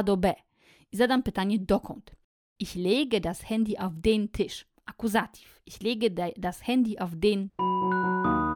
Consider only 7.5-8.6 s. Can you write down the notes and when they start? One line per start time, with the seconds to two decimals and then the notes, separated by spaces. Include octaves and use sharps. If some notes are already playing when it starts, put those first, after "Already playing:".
7.59 F#3 B5
7.81 F#3
7.92 F#6
8.03 F#3
8.24 D#2 D#6